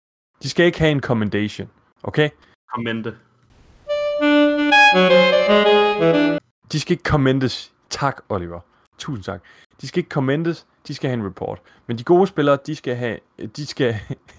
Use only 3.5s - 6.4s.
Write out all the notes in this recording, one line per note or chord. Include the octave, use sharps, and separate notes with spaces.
D5
D4
D4
G#5
F#3
C5
D5
G#3
G#4
E3
D4